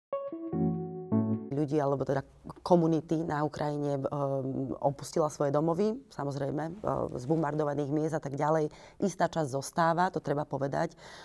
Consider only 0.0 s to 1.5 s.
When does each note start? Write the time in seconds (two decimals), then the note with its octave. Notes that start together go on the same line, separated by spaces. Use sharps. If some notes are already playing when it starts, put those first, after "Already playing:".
0.13 C#5
0.32 E4
0.53 F#2 E3 A3 C#4 F#4
1.12 A2 A3 C#4